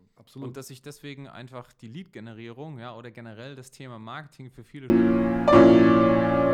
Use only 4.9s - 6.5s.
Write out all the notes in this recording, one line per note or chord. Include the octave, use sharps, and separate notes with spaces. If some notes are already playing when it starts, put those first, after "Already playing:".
Already playing: A#2 F3 A#3 C#4 E4
D5
A#2 F3 A#3 C#4 E4 C#5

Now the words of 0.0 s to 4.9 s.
Absolut. und dass sich deswegen einfach die Lead-Generierung, ja, oder generell das Thema Marketing für viele